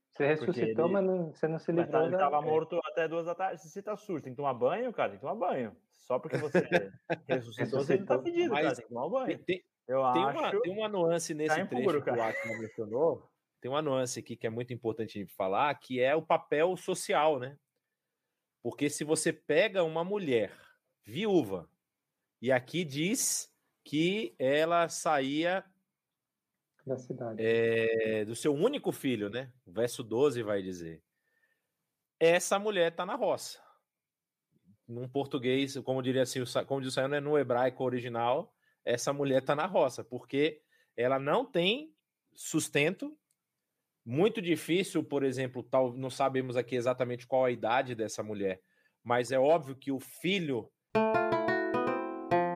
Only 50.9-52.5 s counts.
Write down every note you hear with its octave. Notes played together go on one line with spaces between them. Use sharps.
A3
F4
E4
F#4
B3
C4
F3